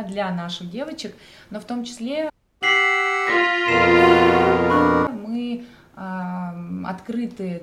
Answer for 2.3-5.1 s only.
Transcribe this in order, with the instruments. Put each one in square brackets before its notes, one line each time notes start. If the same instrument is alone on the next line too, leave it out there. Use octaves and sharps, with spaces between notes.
[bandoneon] G4 F#5 E6 [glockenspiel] B6 C7 F#7
[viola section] F4 [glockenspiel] A#6 B6
[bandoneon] F2 B2 A#4 [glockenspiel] C7 E7
[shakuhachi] F#4
[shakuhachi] D4 [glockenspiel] B5 C#6 F#6